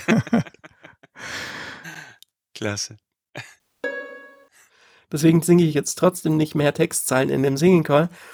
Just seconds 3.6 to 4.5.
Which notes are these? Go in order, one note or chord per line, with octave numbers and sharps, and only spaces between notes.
C#5